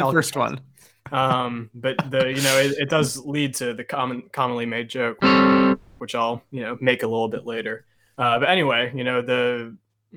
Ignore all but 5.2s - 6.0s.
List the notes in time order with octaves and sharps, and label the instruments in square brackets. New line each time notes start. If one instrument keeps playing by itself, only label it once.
[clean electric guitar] G3 C4 A4 C#5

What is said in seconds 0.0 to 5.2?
The first one um, but the you know it, it, does lead to the common commonly made joke,